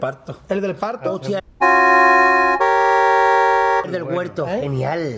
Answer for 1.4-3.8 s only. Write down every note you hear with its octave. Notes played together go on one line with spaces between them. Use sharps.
C#4 F4 F#4 G#5
G4 A#4 C#5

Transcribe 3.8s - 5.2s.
el del huerto. ¿Eh? Genial.